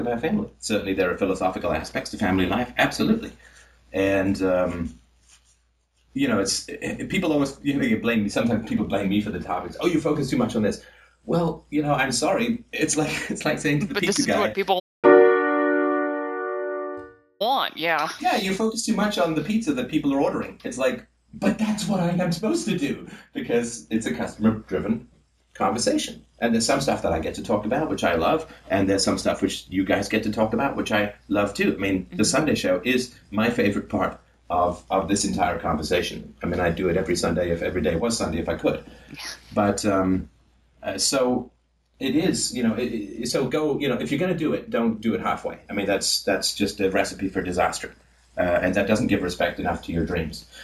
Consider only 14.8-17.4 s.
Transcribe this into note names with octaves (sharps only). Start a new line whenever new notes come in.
D4 F#4 A#4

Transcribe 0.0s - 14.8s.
about family. Certainly, there are philosophical aspects to family life. Absolutely, and um, you know, it's it, people always you know you blame me. Sometimes people blame me for the topics. Oh, you focus too much on this. Well, you know, I'm sorry. It's like it's like saying to the But this is guy, what people